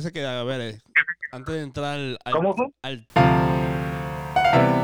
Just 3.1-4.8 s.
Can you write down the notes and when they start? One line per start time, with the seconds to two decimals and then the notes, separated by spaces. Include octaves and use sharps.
3.16 D2 C3 F3 F5
4.36 F#5
4.44 F5
4.53 C3 E3 G3 B3 E5